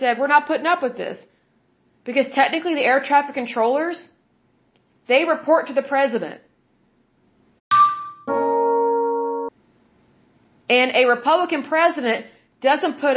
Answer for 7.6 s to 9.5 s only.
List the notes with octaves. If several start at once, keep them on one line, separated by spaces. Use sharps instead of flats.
D6
C#4 A#4 D#5